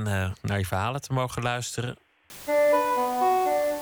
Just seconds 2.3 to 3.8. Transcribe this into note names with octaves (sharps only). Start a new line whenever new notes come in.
D4
B4
B3
F#4
D4